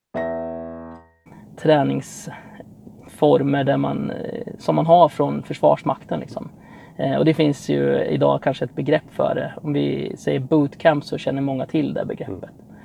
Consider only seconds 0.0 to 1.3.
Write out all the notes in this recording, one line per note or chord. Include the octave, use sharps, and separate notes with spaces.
E2 E5 A#6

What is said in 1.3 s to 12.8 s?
träningsformer där man, eh, som man har från Försvarsmakten. Liksom. Eh, och det finns ju idag kanske ett begrepp för det. Om vi säger bootcamp så känner många till det begreppet.